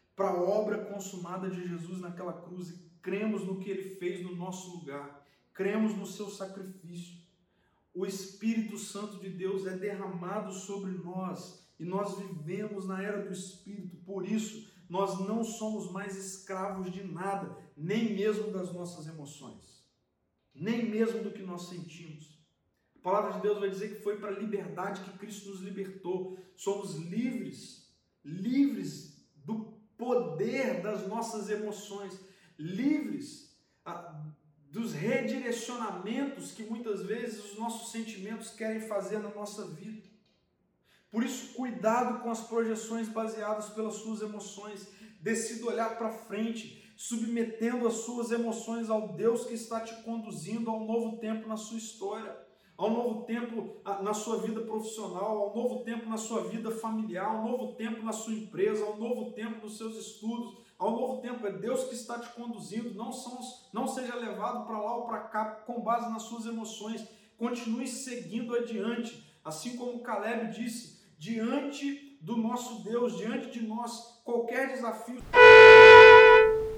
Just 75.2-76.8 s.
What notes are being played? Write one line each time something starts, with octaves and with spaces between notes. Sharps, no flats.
A4 B4